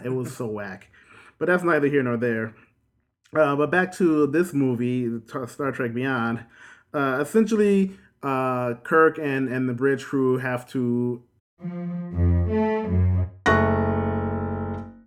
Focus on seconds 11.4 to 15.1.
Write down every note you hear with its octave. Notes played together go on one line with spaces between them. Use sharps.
F3
F2
A3
F#2
F#1 A3 C#6 F#6 A#6